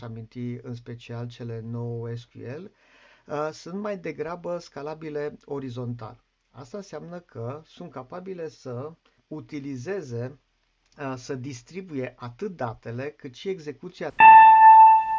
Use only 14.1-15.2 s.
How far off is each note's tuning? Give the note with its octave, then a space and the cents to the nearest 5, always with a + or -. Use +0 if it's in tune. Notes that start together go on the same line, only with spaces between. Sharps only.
A5 +10